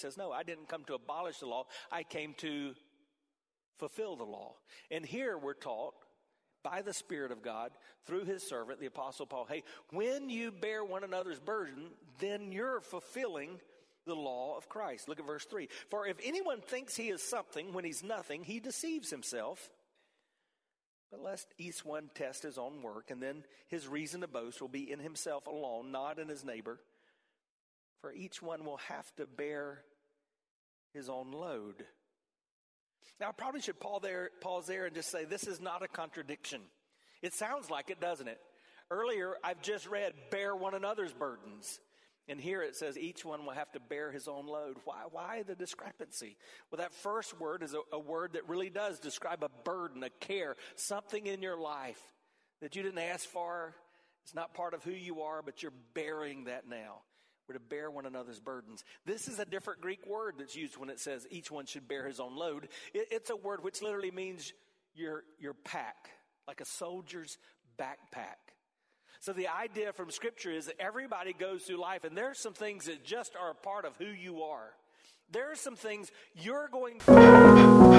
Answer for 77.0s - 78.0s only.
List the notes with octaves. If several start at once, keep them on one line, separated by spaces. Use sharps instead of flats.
B2 G#3 B3 C#5
A#4
B4
A#4
B2 G#3 B3
B2 F#3 B3